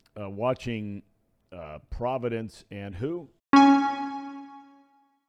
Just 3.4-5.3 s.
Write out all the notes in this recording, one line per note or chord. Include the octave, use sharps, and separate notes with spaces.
C#4 G#5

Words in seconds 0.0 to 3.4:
uh, watching uh, Providence and who?